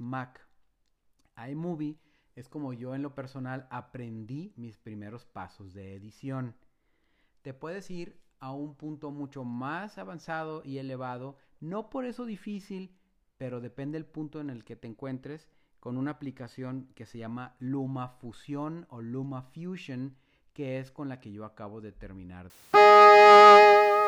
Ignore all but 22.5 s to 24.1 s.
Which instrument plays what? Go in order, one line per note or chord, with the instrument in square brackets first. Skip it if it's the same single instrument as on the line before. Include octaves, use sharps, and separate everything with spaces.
[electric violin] G#4 D#5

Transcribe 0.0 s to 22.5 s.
Mac. iMovie es como yo en lo personal aprendí mis primeros pasos de edición. Te puedes ir a un punto mucho más avanzado y elevado, no por eso difícil, pero depende del punto en el que te encuentres con una aplicación que se llama LumaFusion o LumaFusion, que es con la que yo acabo de terminar